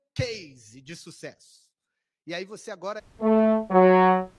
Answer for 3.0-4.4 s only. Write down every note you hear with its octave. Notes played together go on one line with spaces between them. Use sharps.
A3
F#3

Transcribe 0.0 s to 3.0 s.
case de sucesso. E aí você agora